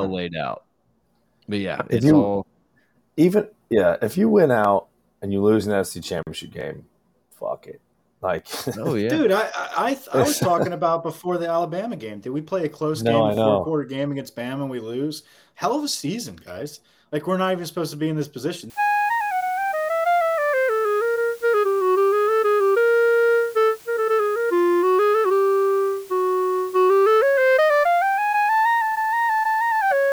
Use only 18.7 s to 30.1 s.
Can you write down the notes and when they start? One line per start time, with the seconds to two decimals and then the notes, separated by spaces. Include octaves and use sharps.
18.78 G#5
19.10 A#5
19.21 G#5
19.31 F#5
19.42 F#5
19.58 G5
19.73 D#5
19.90 E5
20.06 F5
20.21 E5
20.38 D5
20.53 C5
20.69 A4
20.85 G#4
21.01 A#4
21.17 A#4
21.43 A#4
21.54 G#4
21.65 G4
21.81 F#4
21.97 G4
22.13 G#4
22.29 A4
22.44 G#4
22.60 G4
22.76 A#4
23.56 A4
23.88 A#4
23.98 A4
24.09 A4
24.20 G#4
24.36 A#4
24.52 F4
24.83 F#4
24.99 G#4
25.15 A4
25.25 F#4
25.31 G4
26.11 F#4
26.74 F#4
26.90 G4
27.06 A4
27.22 C#5
27.38 C5
27.58 D#5
27.70 D5
27.85 F5
28.02 G5
28.18 G#5
28.34 G#5
28.49 A5
28.65 A#5
28.81 A5
28.97 A5
29.13 A#5
29.29 A5
29.45 A5
29.61 A#5
29.72 A5
29.82 G5
29.92 C#5